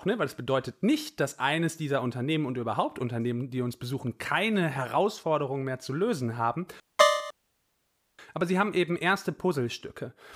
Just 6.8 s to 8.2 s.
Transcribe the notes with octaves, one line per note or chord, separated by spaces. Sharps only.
D5 D#5 C6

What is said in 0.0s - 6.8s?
ne, weil es bedeutet nicht, dass eines dieser Unternehmen und überhaupt Unternehmen, die uns besuchen, keine Herausforderungen mehr zu lösen lösen haben,